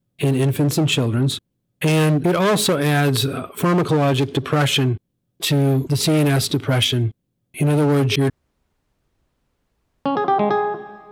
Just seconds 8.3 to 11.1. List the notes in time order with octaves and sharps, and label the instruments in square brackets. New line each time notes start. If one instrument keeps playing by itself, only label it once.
[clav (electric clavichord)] C#4
G#4
G4
G#3
G#4